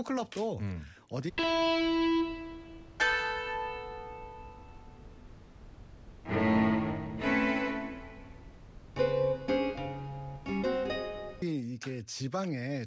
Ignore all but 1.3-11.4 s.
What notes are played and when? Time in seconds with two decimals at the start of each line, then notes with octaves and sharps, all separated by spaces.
1.39 E4 E5
3.00 B3 A4 A5 G6
6.26 F#2 A2 D#3
7.19 A3 C4 C#4 E4 A4 B4
8.96 C#3 C4 B4 C5
9.48 C#4 D4 G#4 C5
9.77 C#3
10.46 G3 C#4
10.64 C4 F#4 C5
10.85 G#4 D#5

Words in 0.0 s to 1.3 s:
클럽도 음. 어디